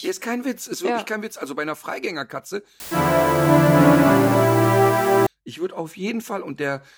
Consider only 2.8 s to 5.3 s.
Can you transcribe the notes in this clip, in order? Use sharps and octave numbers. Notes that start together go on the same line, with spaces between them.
E2 D3 F3 E4
D4
C#4
A#2 G3 D4
E4
G4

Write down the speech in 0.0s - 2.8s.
Ist kein Witz, ist wirklich ja. kein Witz. Also bei einer Freigängerkatze,